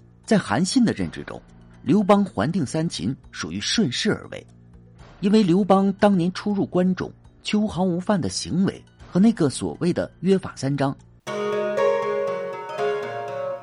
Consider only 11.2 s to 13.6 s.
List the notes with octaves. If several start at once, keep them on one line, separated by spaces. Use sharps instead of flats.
G#3 F#4 A#4
G#3
G#3 A#4 C#5
G#3
F#3
F#3
D#5
G#3 C#5 F5
A#2
F#3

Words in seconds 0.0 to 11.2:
在韩信的认知中，刘邦还定三秦属于顺势而为，因为刘邦当年初入关中，秋毫无犯的行为和那个所谓的约法三章，